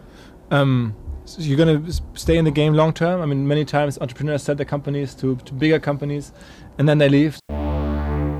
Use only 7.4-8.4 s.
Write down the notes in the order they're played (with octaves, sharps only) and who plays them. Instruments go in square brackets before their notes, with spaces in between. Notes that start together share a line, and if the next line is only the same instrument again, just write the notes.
[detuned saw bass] D2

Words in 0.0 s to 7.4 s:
um, so you're gonna stay in the game long term. I mean, many times entrepreneurs sell their companies to, to bigger companies, and then they leave.